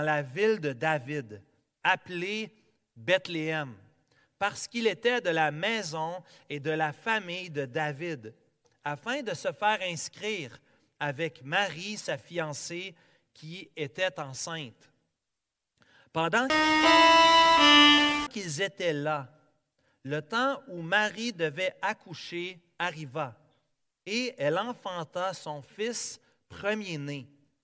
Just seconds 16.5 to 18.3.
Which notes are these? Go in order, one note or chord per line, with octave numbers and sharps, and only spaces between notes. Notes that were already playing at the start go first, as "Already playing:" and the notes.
Already playing: D#4
E4
D4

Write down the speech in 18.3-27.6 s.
qu'ils étaient là, le temps où Marie devait accoucher arriva et elle enfanta son fils premier-né.